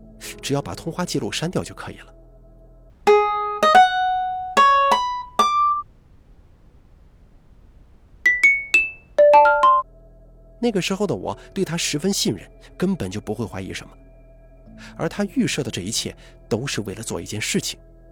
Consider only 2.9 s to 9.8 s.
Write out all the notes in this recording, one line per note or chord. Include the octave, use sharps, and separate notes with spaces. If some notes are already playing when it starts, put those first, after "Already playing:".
G#4
D#5
F#5
C#5
B5
D6
B6
C#7
E7
D5
A5
F6
C6